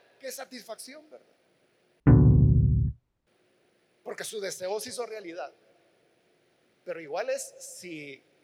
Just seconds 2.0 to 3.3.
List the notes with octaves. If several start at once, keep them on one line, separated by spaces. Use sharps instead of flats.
D1 A#1 B2 D3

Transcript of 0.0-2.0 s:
qué satisfacción, ¿verdad?